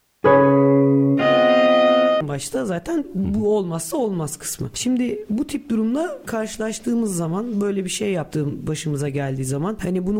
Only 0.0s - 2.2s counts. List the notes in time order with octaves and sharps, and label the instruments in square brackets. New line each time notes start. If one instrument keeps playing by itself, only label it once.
[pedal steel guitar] C#3 [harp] G#4 B4 C#5
[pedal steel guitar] B3 C4 F4 [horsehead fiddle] D#5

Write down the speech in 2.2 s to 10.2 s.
en başta zaten bu olmazsa olmaz kısmı. Şimdi bu tip durumla karşılaştığımız zaman böyle bir şey yaptığım başımıza geldiği zaman hani bunu